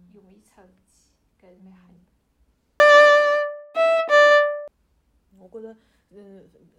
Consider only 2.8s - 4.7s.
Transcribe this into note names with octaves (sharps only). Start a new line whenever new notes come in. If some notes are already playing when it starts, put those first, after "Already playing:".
Already playing: D5
E5
D5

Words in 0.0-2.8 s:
容易出事体，搿是蛮吓人的。